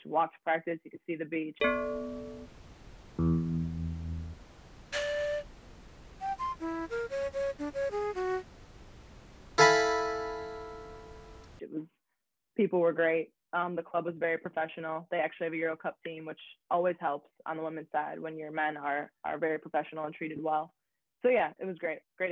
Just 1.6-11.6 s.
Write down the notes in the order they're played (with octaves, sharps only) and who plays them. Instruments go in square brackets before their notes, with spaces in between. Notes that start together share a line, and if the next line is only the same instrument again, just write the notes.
[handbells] B3 A4 [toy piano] D5
[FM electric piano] E2
[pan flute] D5
[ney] G5
C6
E4
A#4
C#5
C#5
D4
C#5
G#4
F#4
[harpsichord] E4 A4 F5 G#5 A5 B5